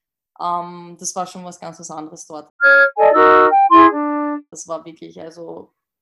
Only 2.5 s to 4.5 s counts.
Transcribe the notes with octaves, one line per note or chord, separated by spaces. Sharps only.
C#5 F6 G#6
A4 D5 D#5 G#5
D#4 F#4 A#4 E6
G5
E4 G#4 C6
D4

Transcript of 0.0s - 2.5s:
ähm, das war schon was ganz was anderes dort.